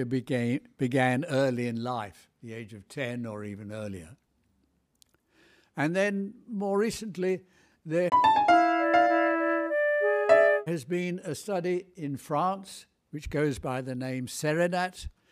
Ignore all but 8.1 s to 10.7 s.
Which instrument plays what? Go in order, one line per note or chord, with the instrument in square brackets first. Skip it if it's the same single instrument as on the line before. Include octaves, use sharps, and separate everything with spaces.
[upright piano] B5
A5
G#5
[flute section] E4 [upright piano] F5
[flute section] D5
[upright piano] F5
[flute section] E4
D5
D5
G#4
[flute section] D5 [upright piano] E5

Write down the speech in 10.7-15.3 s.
has been a study in France which goes by the name CERENAT.